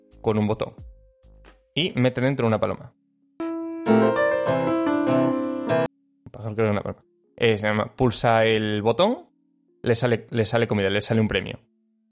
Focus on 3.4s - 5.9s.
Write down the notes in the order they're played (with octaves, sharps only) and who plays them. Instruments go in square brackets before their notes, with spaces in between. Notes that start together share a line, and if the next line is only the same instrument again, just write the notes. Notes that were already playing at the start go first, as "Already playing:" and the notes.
Already playing: [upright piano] E4
[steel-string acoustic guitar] A#2 A3 C4 G4 [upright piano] A#4
[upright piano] C5
D5
C5
[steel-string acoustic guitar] E2 C3 E3 [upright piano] C5
[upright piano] E4
D4
[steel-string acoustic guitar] E2 C3 E3 [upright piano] C4
[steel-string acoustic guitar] C3 E3 [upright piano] A#3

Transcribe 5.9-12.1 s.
Una paloma. Eh, se llama, pulsa el botón, le sale, le sale comida, le sale un premio.